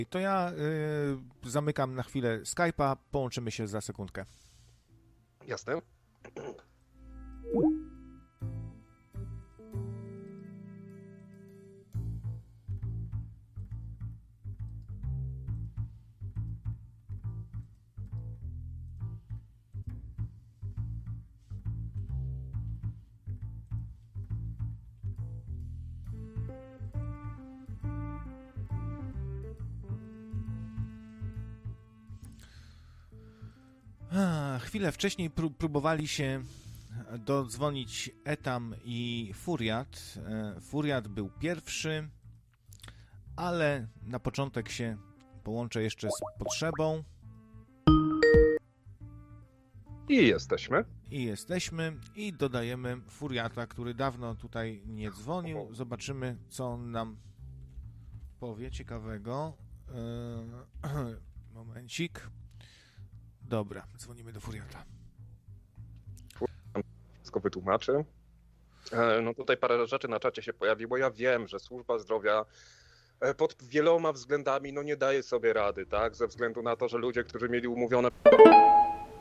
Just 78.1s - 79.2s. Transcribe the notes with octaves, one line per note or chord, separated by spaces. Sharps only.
D5
C5
A4
E4
G#5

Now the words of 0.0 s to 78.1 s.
okay, to ja y, zamykam na chwilę Skype'a, połączymy się za sekundkę. Jasne. Chwilę wcześniej pró próbowali się dodzwonić Etam i Furiat. E, Furiat był pierwszy, ale na początek się połączę jeszcze z potrzebą. I jesteśmy. I jesteśmy. I dodajemy Furiata, który dawno tutaj nie dzwonił. Zobaczymy, co on nam powie ciekawego. Eee, momencik. Dobra, dzwonimy do Furiata. Wszystko wytłumaczy. E, no tutaj parę rzeczy na czacie się pojawiło. Ja wiem, że służba zdrowia pod wieloma względami no nie daje sobie rady, tak? Ze względu na to, że ludzie, którzy mieli umówione